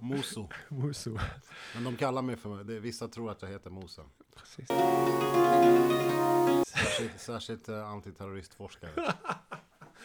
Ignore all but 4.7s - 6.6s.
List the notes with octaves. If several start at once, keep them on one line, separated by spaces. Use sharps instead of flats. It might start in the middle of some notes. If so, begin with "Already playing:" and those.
Already playing: C#3 F3 A#3 A#4
F#4
F#4
G#4
F4
B3
C#4
C#3 G#3 B3 F4
F#4
D#5
F4
D#4
C#4